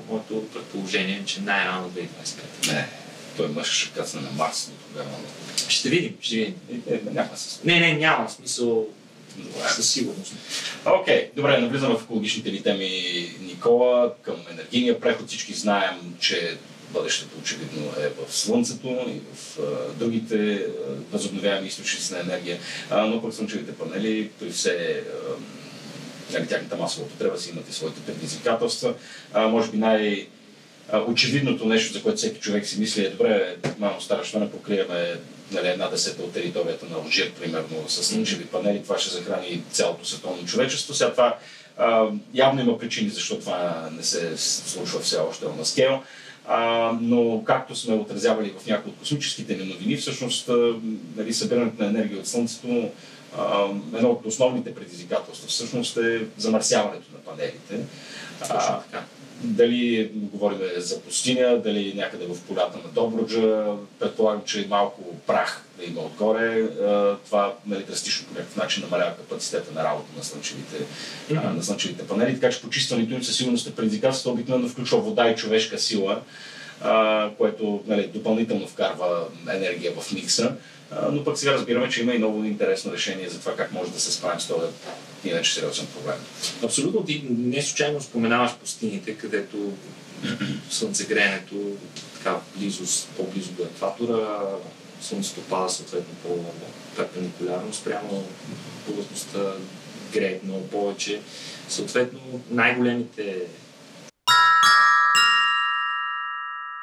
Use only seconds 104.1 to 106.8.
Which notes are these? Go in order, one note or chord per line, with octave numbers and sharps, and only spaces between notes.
B5 E6 F6 G#6 A#6
D6 F6 G#6 A#6
F6 A#6 F7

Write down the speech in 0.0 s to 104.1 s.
Моето предположение е, че най-рано 2025. Не, той мъж ще кацне на Марс до тогава. Ще видим, ще видим. Е, е, няма се Не, не, няма смисъл. Със сигурност. Окей, okay, добре, навлизаме в екологичните ни теми, Никола, към енергийния преход. Всички знаем, че бъдещето очевидно е в Слънцето и в другите възобновяеми източници на енергия, но пък слънчевите панели при все нали, тяхната масова употреба си имат и своите предизвикателства. А, може би най- очевидното нещо, за което всеки човек си мисли е добре, малко стара, що не покриваме нали, една десета от територията на Алжир, примерно, с слънчеви панели, това ще захрани цялото световно човечество. Сега това а, явно има причини, защо това не се случва все още на скел. А, но както сме отразявали в някои от космическите ни новини, всъщност нали, събирането на енергия от Слънцето а, едно от основните предизвикателства всъщност е замърсяването на панелите. А, така дали говорим за пустиня, дали някъде в полята на Добруджа, предполагам, че малко прах да има отгоре. Това нали, драстично по някакъв начин намалява капацитета на работа на слънчевите, mm-hmm. на слънчевите панели, така че почистването им със сигурност е предизвикателство, обикновено включва вода и човешка сила, което нали, допълнително вкарва енергия в микса. Но пък сега разбираме, че има и много интересно решение за това как може да се справим с този иначе сериозен проблем. Абсолютно. Ти не случайно споменаваш пустините, където слънцегреенето така близо, по-близо до екватора, слънцето пада съответно по-перпендикулярно спрямо повърхността, грее много повече. Съответно, най-големите